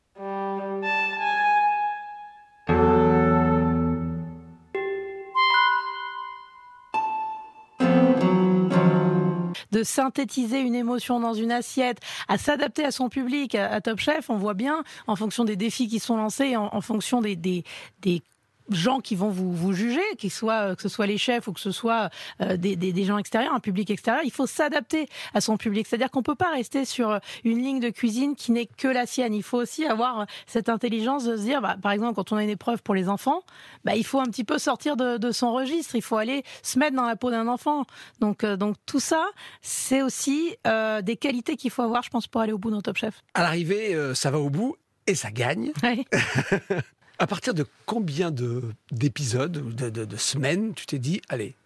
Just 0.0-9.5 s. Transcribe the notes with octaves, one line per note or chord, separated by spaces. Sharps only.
G3
A5
G#5
E2 F#3 A4
G4
C6
B5 F#6
A5
F3 A3 B3 C4
E3 F#3
D#3 F3 F#3 C#4